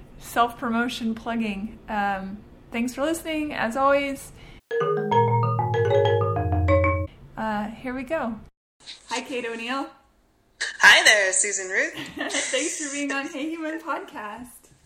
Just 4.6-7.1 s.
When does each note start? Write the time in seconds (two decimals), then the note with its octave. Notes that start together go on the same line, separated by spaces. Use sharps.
4.71 A#4
4.80 D#3 G#4
4.97 G#3
5.12 A#2 A#4
5.28 A#2
5.43 D#3
5.59 G#2
5.74 G#2 A#4
5.85 G#4
5.90 G#2 A#4 C#5
6.05 G#2 A#4
6.21 D#3
6.36 F2
6.53 F2
6.68 D#4 C#5
6.84 D#4